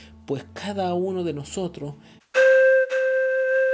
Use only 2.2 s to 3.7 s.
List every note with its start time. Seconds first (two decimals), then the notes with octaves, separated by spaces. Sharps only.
2.35 C5
2.90 C5